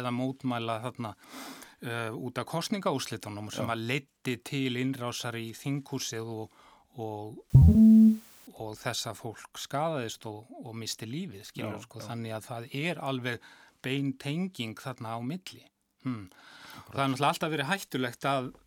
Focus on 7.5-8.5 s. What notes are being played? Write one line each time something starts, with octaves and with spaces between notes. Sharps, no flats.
C3
E2
G#3
A3